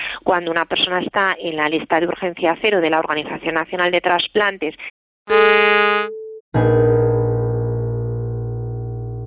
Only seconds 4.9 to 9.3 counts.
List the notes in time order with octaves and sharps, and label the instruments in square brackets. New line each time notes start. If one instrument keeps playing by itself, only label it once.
[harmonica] G#3 [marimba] A4
[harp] A#1 D#4 G#4 B4